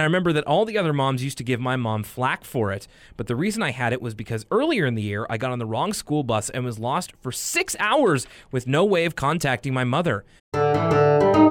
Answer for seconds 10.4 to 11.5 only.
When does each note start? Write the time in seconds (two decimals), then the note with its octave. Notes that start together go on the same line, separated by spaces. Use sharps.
10.54 D3
10.74 E3
10.91 D3
11.20 G3
11.34 D#4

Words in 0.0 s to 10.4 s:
remember that all the other moms used to give my mom flack for it. But the reason I had it was because earlier in the year, I got on the wrong school bus and was lost for six hours with no way of contacting my mother.